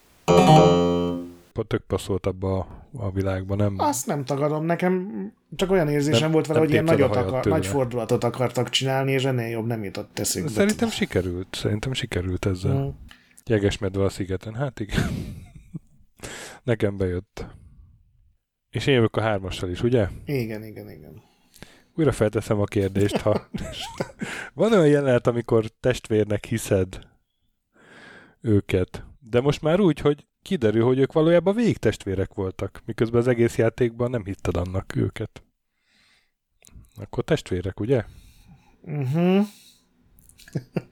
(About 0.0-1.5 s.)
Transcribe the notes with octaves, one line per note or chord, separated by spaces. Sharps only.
F2
F#3
D#3
F2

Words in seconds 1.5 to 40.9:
tök passzolt abba a, a világban, nem? Azt nem tagadom, nekem csak olyan érzésem nem, volt vele, hogy ilyen nagyot akar, nagy fordulatot akartak csinálni, és ennél jobb nem jutott eszükbe. Szerintem sikerült, szerintem sikerült ezzel. Mm. Jegesmedve a szigeten. Hát igen. Nekem bejött. És én jövök a hármassal is, ugye? Igen, igen, igen. Újra felteszem a kérdést, ha van olyan jelenet, amikor testvérnek hiszed őket, de most már úgy, hogy kiderül, hogy ők valójában végtestvérek voltak, miközben az egész játékban nem hitted annak őket. Akkor testvérek, ugye? Uh-huh.